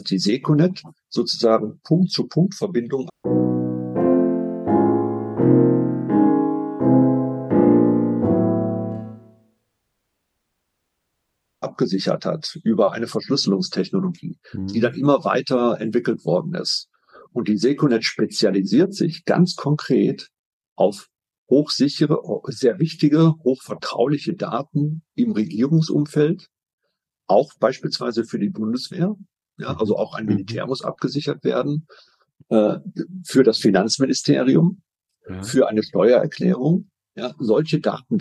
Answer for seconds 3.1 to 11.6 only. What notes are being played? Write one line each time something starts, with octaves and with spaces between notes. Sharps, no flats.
B2 F#3 B3 D#4
F3 A3 C4 F4
A2 E3 G#3 C#4 F4
C3 F3 A#3 D#4
D#3 G#3 C#4
C3 E3 G#3 C4
A#2 F3 G#3 B3 D4
A2 F#3 B3 E4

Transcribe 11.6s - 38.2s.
abgesichert hat über eine Verschlüsselungstechnologie, mhm. die dann immer weiter entwickelt worden ist. Und die Seconet spezialisiert sich ganz konkret auf hochsichere, sehr wichtige, hochvertrauliche Daten im Regierungsumfeld, auch beispielsweise für die Bundeswehr. Ja, also auch ein Militär muss abgesichert werden, äh, für das Finanzministerium, ja. für eine Steuererklärung. Ja, solche Daten